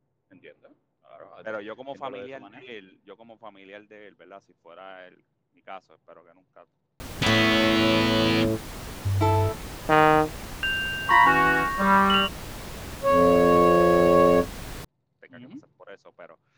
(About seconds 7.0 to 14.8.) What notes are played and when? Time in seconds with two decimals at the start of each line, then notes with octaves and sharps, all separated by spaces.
7.22 A2 B3 C#4 E4
9.05 G2
9.21 E4 A4
9.89 D#3
10.63 G6 F7
11.09 F4 A#5 B5 C#6 A#6
11.26 E3 C#4 F#4
11.79 G3
12.10 F7 F#7
13.04 F2 C#5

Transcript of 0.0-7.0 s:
Entiendo. Claro. Pero yo como de familiar de él, yo como familiar de él, ¿verdad? Si fuera el, mi caso, espero que nunca